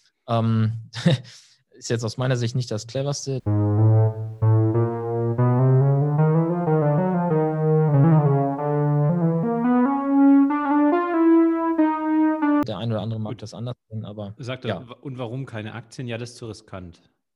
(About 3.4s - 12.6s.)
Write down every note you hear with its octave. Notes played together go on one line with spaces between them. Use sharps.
G#2
A2
A2
A#2
B2
C3
C#3
D3
D#3
E3
F3
D#3
D3
F#3
F3
D#3
D3
C#3
E3
D#3
D3
C#3
D3
F3
E3
A#3
B3
C#4
D4
C#4
D4
F4
E4
D#4
D4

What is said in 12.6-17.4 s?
Der eine oder andere mag Gut. das anders sehen, aber. Sagt ja. er, und warum keine Aktien? Ja, das ist zu riskant.